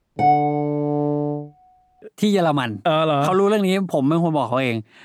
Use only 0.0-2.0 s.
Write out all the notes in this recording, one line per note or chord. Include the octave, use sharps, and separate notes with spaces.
D3 F#5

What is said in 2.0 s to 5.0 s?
ที่เยอรมัน เออเหรอเขารู้เรื่องนี้ผมเป็นคนบอกเขาเอง